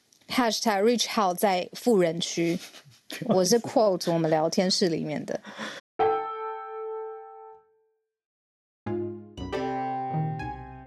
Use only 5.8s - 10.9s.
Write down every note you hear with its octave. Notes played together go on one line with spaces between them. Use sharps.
A4 G5
G#2 G#3 F4
B1 F#2 B5
C3 G4 A4 D5 B5
A#2 D#3
B1 G#5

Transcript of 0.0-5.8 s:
Hashtag Rich Hao 在富人区，我是 quote 我们聊天室里面的。